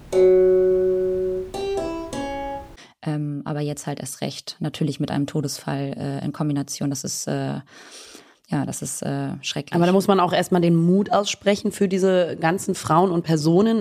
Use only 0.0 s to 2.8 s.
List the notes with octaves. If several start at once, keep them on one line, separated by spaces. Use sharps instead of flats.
F#3
G4
E4
C#4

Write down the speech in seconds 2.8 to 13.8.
Ja. Ähm, aber jetzt halt erst recht. Natürlich mit einem Todesfall äh, in Kombination. Das ist äh, ja, das ist äh, schrecklich. Aber da muss man auch erstmal den Mut aussprechen für diese ganzen Frauen und Personen.